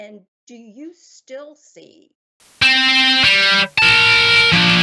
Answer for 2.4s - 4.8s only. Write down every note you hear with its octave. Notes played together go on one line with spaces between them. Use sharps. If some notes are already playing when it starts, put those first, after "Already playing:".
C4
G3
A#4 A5
F3 D4